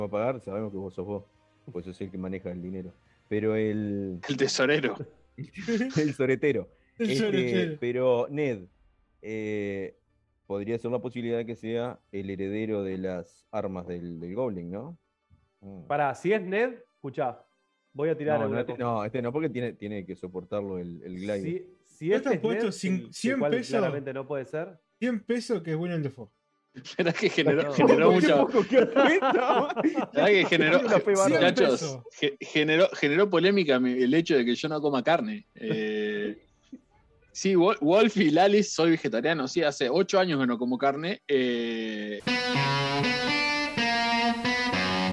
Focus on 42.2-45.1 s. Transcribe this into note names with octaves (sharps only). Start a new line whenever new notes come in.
B3
C#3
B3
D4
A#3
B3
F#2